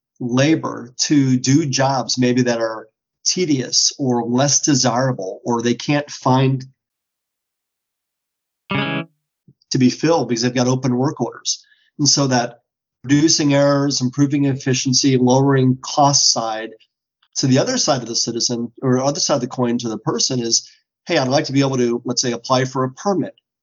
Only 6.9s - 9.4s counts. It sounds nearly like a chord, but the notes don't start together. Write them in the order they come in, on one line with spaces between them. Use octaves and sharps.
G3 C#3 G#3 C#4 E3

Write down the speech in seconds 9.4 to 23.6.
to be filled because they've got open work orders. And so that reducing errors, improving efficiency, lowering cost side to the other side of the citizen or other side of the coin to the person is, hey, I'd like to be able to, let's say, apply for a permit.